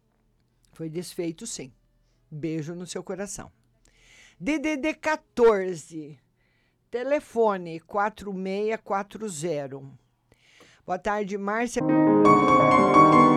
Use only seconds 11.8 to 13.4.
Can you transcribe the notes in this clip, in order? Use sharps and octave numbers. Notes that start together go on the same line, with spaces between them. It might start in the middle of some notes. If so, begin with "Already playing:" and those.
Already playing: D#3 C4
D#4
G#3
D3 C#6
C4
C#6
D3
C6
G3
D#3 C#6
B3 C6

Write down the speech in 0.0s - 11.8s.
Foi desfeito, sim. Beijo no seu coração. DDD 14, telefone 4640. Boa tarde, Márcia.